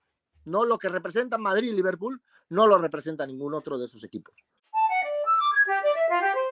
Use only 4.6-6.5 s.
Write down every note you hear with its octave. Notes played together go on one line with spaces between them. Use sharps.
A5
F#5
D5
E6
D6
G#6
G4
D5
E5
F4
G4
C5